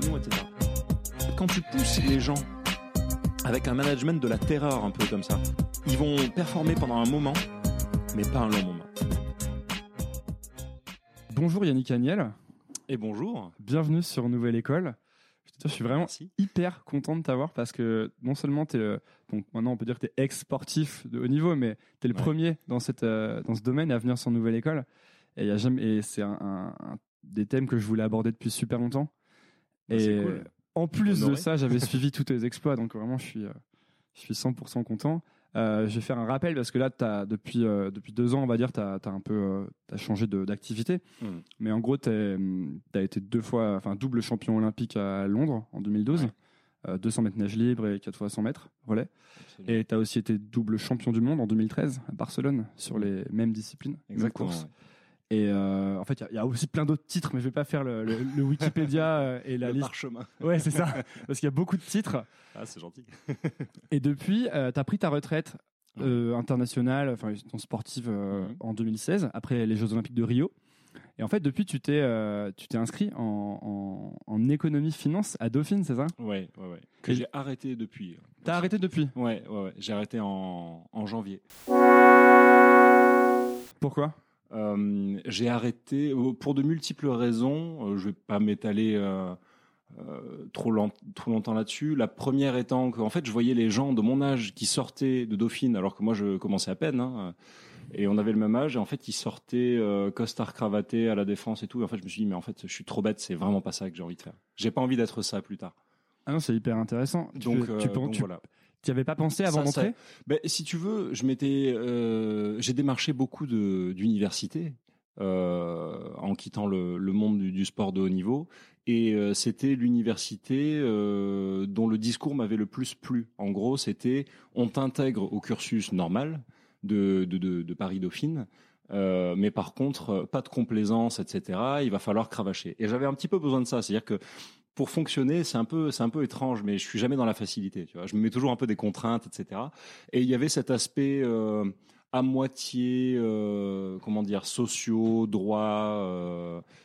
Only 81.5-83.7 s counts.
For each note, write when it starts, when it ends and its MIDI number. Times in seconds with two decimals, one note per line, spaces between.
81.70 83.62 59
81.70 83.62 61
81.70 83.62 66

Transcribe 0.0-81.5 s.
nous, etc. Quand tu pousses les gens avec un management de la terreur un peu comme ça, ils vont performer pendant un moment, mais pas un long moment. Bonjour Yannick Agnel. Et bonjour. Bienvenue sur Nouvelle École. Je, suis vraiment Merci. hyper content de t'avoir parce que non seulement tu es, donc maintenant on peut dire que tu es ex-sportif de haut niveau, mais tu es le Ouais. premier dans, cette, euh, dans ce domaine à venir sur Nouvelle École. Et, il y a jamais, et c'est un, un- un- des thèmes que je voulais aborder depuis super longtemps. Bah, et c'est cool. En plus de ça, j'avais suivi tous tes exploits, donc vraiment je suis, euh, je suis 100% content. Euh, je vais faire un rappel parce que là, as, depuis, euh, depuis deux ans, on va dire, tu as, un peu euh, t'as changé de- d'activité. Mm. Mais en gros, tu as été deux fois, enfin double champion olympique à Londres en 2012, Ouais. euh, 200 mètres nage libre et 4 fois 100 mètres relais. Absolument. Et tu as aussi été double champion du monde en 2013 à Barcelone sur les mêmes disciplines, mêmes Exactement. courses. ouais. Et euh, en fait, il y a- il y, a aussi plein d'autres titres, mais je vais pas faire le, le- le Wikipédia euh, et la Le liste. parchemin. Ouais, c'est ça, parce qu'il y a beaucoup de titres. Ah, c'est gentil. Et depuis, tu as pris ta retraite euh, internationale, enfin ton sportive euh, Mhm. en 2016, après les Jeux Olympiques de Rio. Et en fait, depuis, tu t'es euh, tu t'es inscrit en, en, en économie finance à Dauphine, c'est ça? Ouais, ouais, ouais. Que j'ai arrêté depuis. T'as arrêté depuis? Ouais, ouais, ouais. J'ai arrêté en, en janvier.